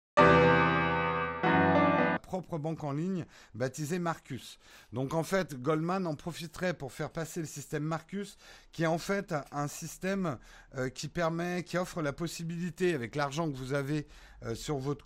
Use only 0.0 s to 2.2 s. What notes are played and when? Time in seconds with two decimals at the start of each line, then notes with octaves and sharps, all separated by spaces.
0.17 E2 C3 E3 D5
1.43 F#2 E3 F#4
1.75 D4
1.98 B3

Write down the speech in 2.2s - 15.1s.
propre banque en ligne, baptisée Marcus. Donc en fait, Goldman en profiterait pour faire passer le système Marcus, qui est en fait un système euh, qui permet, qui offre la possibilité, avec l'argent que vous avez sur votre